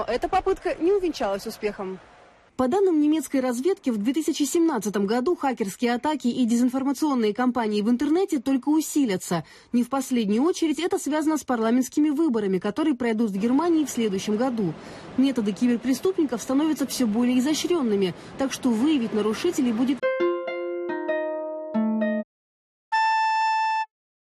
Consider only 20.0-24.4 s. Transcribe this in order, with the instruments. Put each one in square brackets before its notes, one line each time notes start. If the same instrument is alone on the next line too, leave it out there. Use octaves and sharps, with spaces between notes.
[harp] C5
F4
F5
D#4
D#5
A3
D#5
[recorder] A5